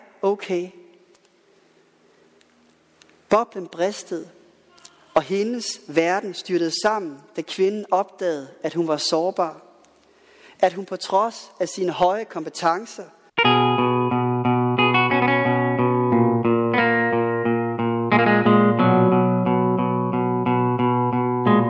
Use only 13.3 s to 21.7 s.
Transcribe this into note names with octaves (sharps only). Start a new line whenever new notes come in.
A#4
B2 G#4
B2
B2
B2
B2 G#4
F#4
B2 C#4
B3
C#4
B2
B2
A#2
A#2
B3
A#2 A#3
A#2
A#2
A#2
A#2 G#3
A#3
G#3
A#2 G#3
B2 F#3
B2
B2
B2
B2
B2
B2
B2
A#2 G#3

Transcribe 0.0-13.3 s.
okay. Boblen bristede, og hendes verden styrtede sammen, da kvinden opdagede, at hun var sårbar. At hun på trods af sine høje kompetencer